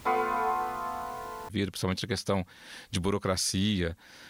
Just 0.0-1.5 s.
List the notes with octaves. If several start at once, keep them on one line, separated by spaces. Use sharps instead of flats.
A3 B3 F4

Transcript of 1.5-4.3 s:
vida, principalmente a questão de burocracia.